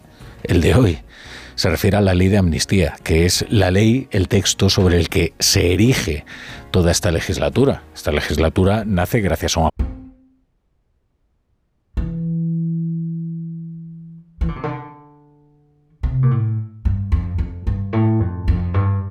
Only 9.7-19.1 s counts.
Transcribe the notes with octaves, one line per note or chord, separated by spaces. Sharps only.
C4
E3
E3
D3
C3
D3
C3
A#2
A2
G2
F2
F2
G2
A2
F2
F2
G2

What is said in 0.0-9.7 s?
el de hoy se refiere a la ley de amnistía, que es la ley, el texto sobre el que se erige toda esta legislatura. Esta legislatura nace gracias a un